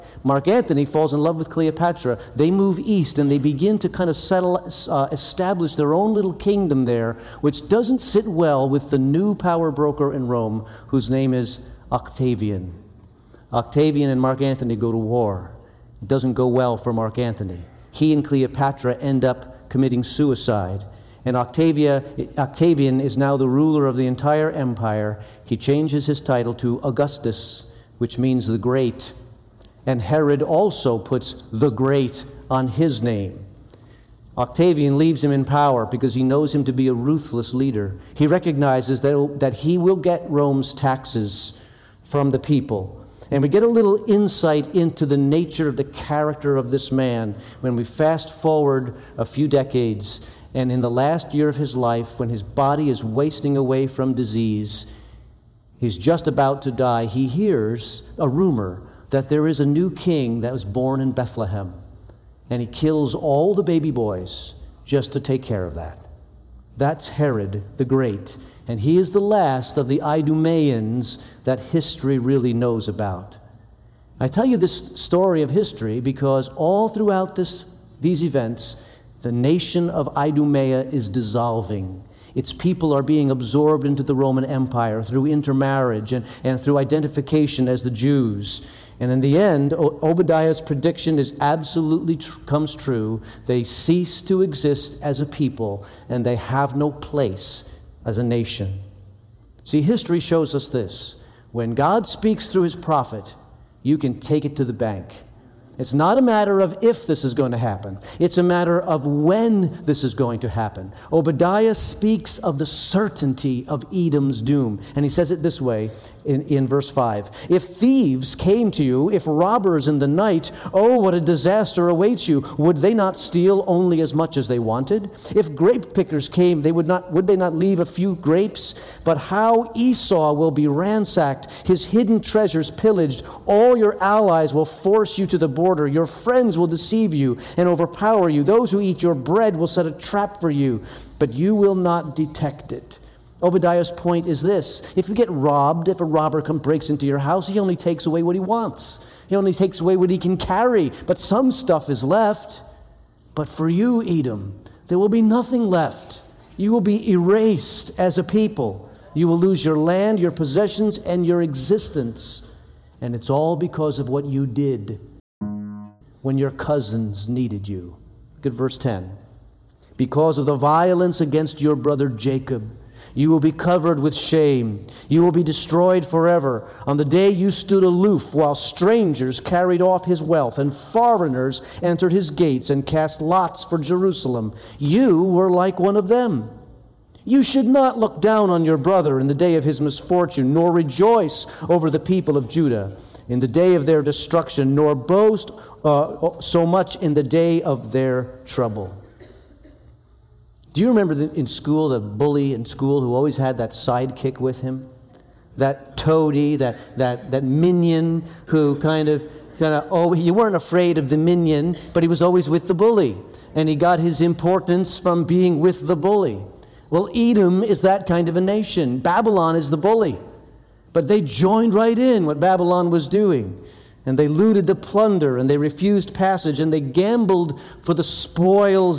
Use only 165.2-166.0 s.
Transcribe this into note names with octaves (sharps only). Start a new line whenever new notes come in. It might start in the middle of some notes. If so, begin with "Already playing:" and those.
G#2